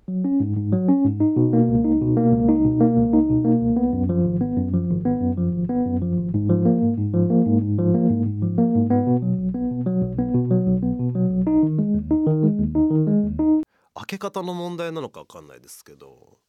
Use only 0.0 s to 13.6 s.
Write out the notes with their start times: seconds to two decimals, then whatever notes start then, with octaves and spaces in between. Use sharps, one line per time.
0.08 F#3
0.25 C#4
0.40 G#2
0.56 G#2
0.73 F#3
0.89 C#4
1.04 G#2
1.20 D#4
1.36 B2
1.53 A#3
1.69 C#2
1.85 D#4
2.01 B2
2.17 A#3
2.33 C#2
2.48 D#4
2.65 B2
2.80 A#3
2.97 C#2
3.13 D#4
3.29 B2
3.45 A#3
3.61 C#2
3.76 B3
3.93 F#2
4.09 F3
4.25 G#1
4.41 B3
4.57 F#2
4.74 F3
4.90 G#1
5.05 B3
5.21 F#2
5.37 F3
5.53 G#1
5.69 B3
5.86 F#2
6.02 F3
6.18 G#1
6.34 G#2
6.50 F3
6.65 A#3
6.82 G#2
6.98 G#2
7.14 F3
7.30 A#3
7.45 G#2
7.62 G#2
7.78 F3
7.94 A#3
8.10 G#2
8.26 G#2
8.42 F3
8.58 A#3
8.75 G#2
8.90 B3
9.07 B2
9.22 F#3
9.38 B1
9.55 B3
9.71 B2
9.86 F#3
10.03 B1
10.18 B3
10.35 B2
10.51 F#3
10.67 B1
10.83 B3
10.99 B2
11.15 F#3
11.31 B1
11.47 D#4
11.63 D#3
11.79 G#3
11.94 D#2
12.11 D#4
12.27 D#3
12.43 G#3
12.59 D#2
12.75 D#4
12.91 D#3
13.07 G#3
13.23 D#2
13.39 D#4